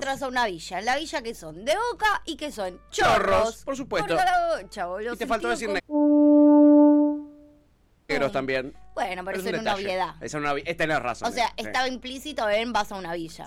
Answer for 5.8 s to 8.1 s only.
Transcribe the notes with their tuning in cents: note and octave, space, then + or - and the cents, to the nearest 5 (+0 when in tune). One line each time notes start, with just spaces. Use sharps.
D4 +5